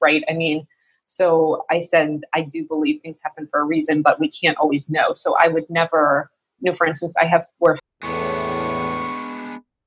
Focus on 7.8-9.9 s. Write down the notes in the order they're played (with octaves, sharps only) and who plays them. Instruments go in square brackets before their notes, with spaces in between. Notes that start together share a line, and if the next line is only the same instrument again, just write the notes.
[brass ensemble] E2 A2 [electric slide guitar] G#3 B3 D4 [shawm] C#6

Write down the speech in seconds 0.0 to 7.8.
right? I mean, so I said, I do believe things happen for a reason, but we can't always know. So I would never, you know, for instance, I have four